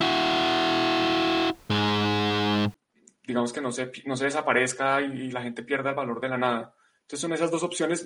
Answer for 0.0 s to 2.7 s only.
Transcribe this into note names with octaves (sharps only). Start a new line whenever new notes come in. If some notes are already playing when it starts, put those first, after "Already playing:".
E4 F#4
G#2 G#3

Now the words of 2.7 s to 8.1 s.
digamos que no se, no se desaparezca y, la gente pierda el valor de la nada. Entonces son esas dos opciones.